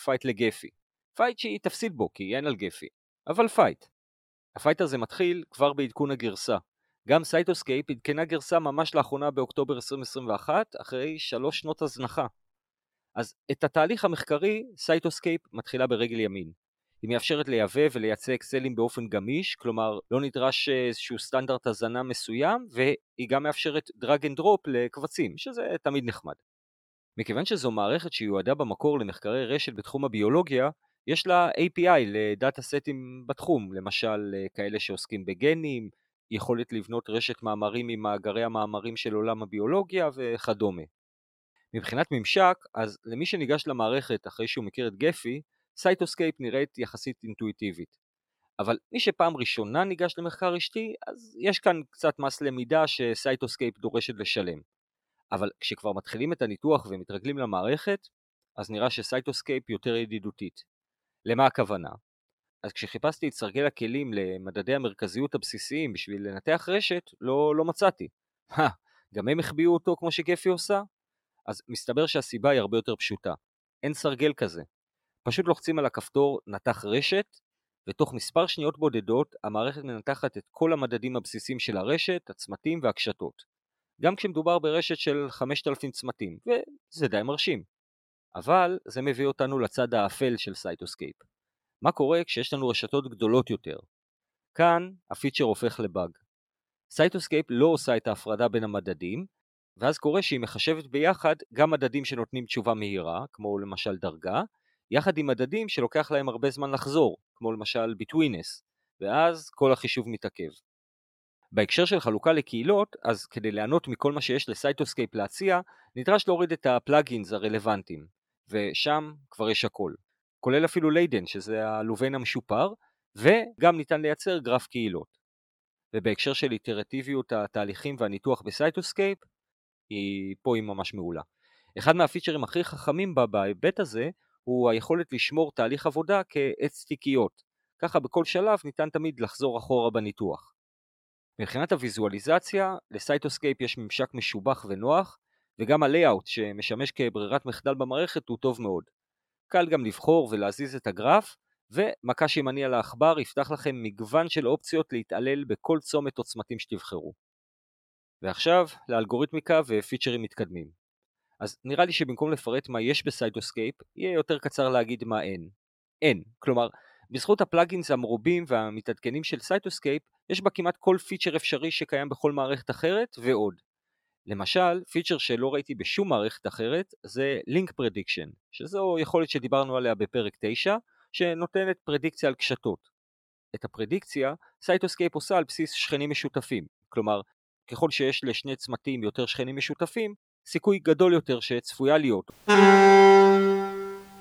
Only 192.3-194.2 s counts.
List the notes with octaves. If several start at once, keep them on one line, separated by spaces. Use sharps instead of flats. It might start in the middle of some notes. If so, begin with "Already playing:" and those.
G#3
G3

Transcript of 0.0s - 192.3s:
fight ל Gephi. fight שהיא תפסיד בו, כי אין על Gephi, אבל fight. ה fight הזה מתחיל כבר בעדכון הגרסה. גם Cytoscape עדכנה גרסה ממש לאחרונה באוקטובר 2021, אחרי שלוש שנות הזנחה. אז את התהליך המחקרי, Cytoscape מתחילה ברגל ימין. היא מאפשרת לייבא ולייצא אקסלים באופן גמיש, כלומר לא נדרש איזשהו סטנדרט הזנה מסוים, והיא גם מאפשרת drag and drop לקבצים, שזה תמיד נחמד. מכיוון שזו מערכת שיועדה במקור למחקרי רשת בתחום הביולוגיה, יש לה API לדאטה סטים בתחום, למשל כאלה שעוסקים בגנים, יכולת לבנות רשת מאמרים עם מאגרי המאמרים של עולם הביולוגיה וכדומה. מבחינת ממשק, אז למי שניגש למערכת אחרי שהוא מכיר את Gephi, Cytoscape נראית יחסית אינטואיטיבית. אבל מי שפעם ראשונה ניגש למחקר רשתי, אז יש כאן קצת מס למידה ש Cytoscape דורשת לשלם. אבל כשכבר מתחילים את הניתוח ומתרגלים למערכת, אז נראה ש Cytoscape יותר ידידותית. למה הכוונה? אז כשחיפשתי את סרגל הכלים למדדי המרכזיות הבסיסיים בשביל לנתח רשת, לא, לא מצאתי. גם הם החביאו אותו כמו שגפי עושה? אז מסתבר שהסיבה היא הרבה יותר פשוטה. אין סרגל כזה. פשוט לוחצים על הכפתור נתח רשת, ותוך מספר שניות בודדות המערכת מנתחת את כל המדדים הבסיסיים של הרשת, הצמתים והקשתות. גם כשמדובר ברשת של 5,000 צמתים, וזה די מרשים. אבל זה מביא אותנו לצד האפל של Cytoscape. מה קורה כשיש לנו רשתות גדולות יותר? כאן הפיצ'ר הופך לבאג. Cytoscape לא עושה את ההפרדה בין המדדים, ואז קורה שהיא מחשבת ביחד גם מדדים שנותנים תשובה מהירה, כמו למשל דרגה, יחד עם מדדים שלוקח להם הרבה זמן לחזור, כמו למשל betweenness, ואז כל החישוב מתעכב. בהקשר של חלוקה לקהילות, אז כדי ליהנות מכל מה שיש ל Cytoscape להציע, נדרש להוריד את ה plugins הרלוונטיים, ושם כבר יש הכל. כולל אפילו Leiden, שזה ה Louvain המשופר, וגם ניתן לייצר גרף קהילות. ובהקשר של איטרטיביות התהליכים והניתוח ב Cytoscape, היא פה היא ממש מעולה. אחד מהפיצ'רים הכי חכמים בה בהיבט הזה, הוא היכולת לשמור תהליך עבודה כעץ תיקיות. ככה בכל שלב ניתן תמיד לחזור אחורה בניתוח. מבחינת הוויזואליזציה, ל Cytoscape יש ממשק משובח ונוח, וגם ה layout שמשמש כברירת מחדל במערכת הוא טוב מאוד. קל גם לבחור ולהזיז את הגרף, ומקש ימני על העכבר יפתח לכם מגוון של אופציות להתעלל בכל צומת או צמתים שתבחרו. ועכשיו לאלגוריתמיקה ופיצ'רים מתקדמים. אז נראה לי שבמקום לפרט מה יש ב Cytoscape, יהיה יותר קצר להגיד מה אין. אין, כלומר, בזכות ה plugins המרובים והמתעדכנים של Cytoscape, יש בה כמעט כל פיצ'ר אפשרי שקיים בכל מערכת אחרת ועוד. למשל, פיצ'ר שלא ראיתי בשום מערכת אחרת זה Link Prediction, שזו יכולת שדיברנו עליה בפרק 9, שנותנת פרדיקציה על קשתות. את הפרדיקציה, Cytoscape עושה על בסיס שכנים משותפים, כלומר, ככל שיש לשני צמתים יותר שכנים משותפים, סיכוי גדול יותר שצפויה להיות